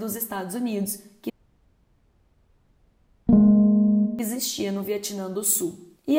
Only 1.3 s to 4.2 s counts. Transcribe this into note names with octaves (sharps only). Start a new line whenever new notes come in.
G#3 A#3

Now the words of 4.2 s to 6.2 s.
existia no Vietnã do Sul. E